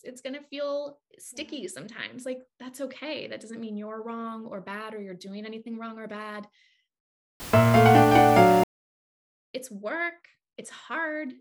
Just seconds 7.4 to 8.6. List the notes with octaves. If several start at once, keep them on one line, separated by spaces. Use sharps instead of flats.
A#2 E5
A3 F5
F#5
D4 G5
G5
D4 F#5
F#3 F5